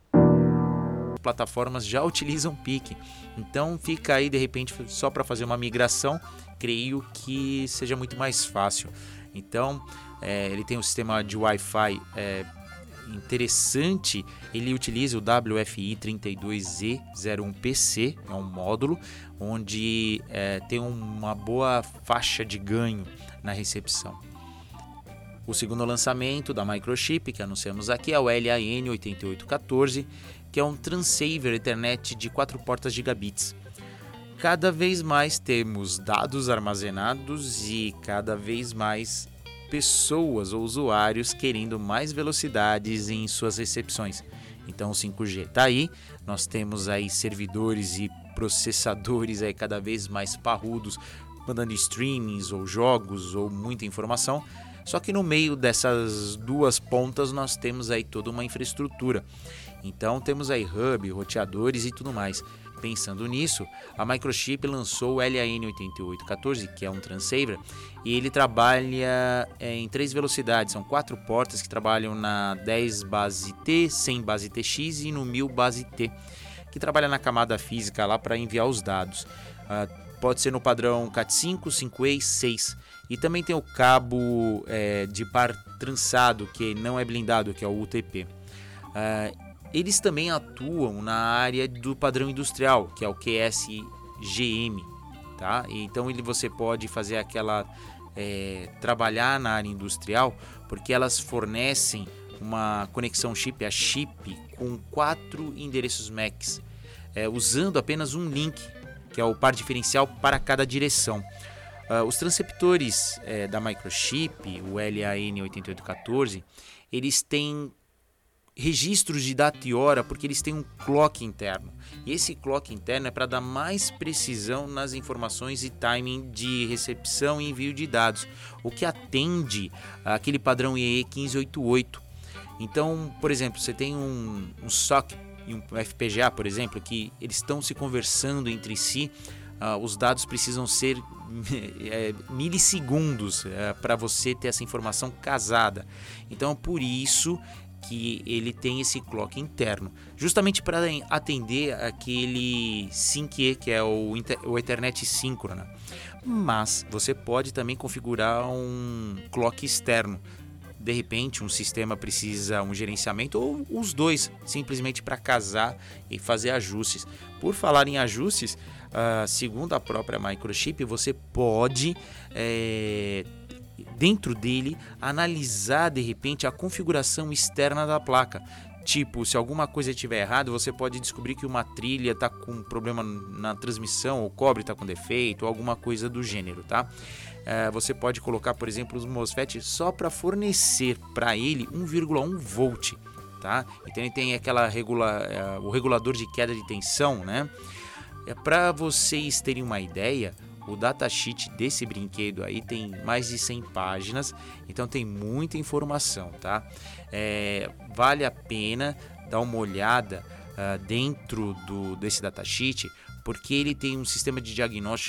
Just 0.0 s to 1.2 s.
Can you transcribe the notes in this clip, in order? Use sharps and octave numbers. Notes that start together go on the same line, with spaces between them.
E2 B2 A#3 D4